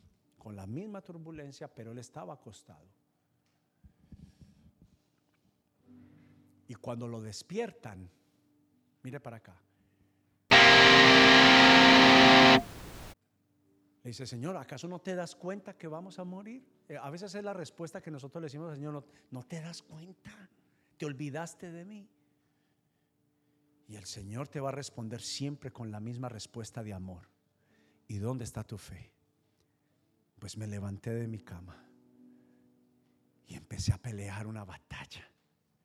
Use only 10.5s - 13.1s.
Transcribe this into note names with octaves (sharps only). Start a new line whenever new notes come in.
C3 A#3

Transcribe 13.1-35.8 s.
le dice, Señor, ¿acaso no te das cuenta que vamos a morir? Eh, a veces es la respuesta que nosotros le decimos al Señor, no, no te das cuenta, te olvidaste de mí. Y el Señor te va a responder siempre con la misma respuesta de amor. ¿Y dónde está tu fe? Pues me levanté de mi cama y empecé a pelear una batalla.